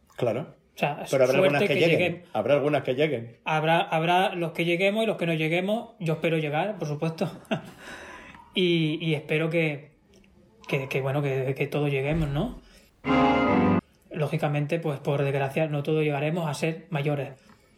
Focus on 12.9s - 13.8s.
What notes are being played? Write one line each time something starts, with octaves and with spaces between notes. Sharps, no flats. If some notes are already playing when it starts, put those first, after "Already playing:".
D#2 C#3 C4 D4 G#4 F5
G2 F3 B3 D4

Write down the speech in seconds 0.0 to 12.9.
claro. O sea, Pero habrá algunas que, que lleguen. lleguen. Habrá algunas que lleguen. Habrá, habrá los que lleguemos y los que no lleguemos. Yo espero llegar, por supuesto. y, espero que, bueno, que, todos lleguemos, ¿no?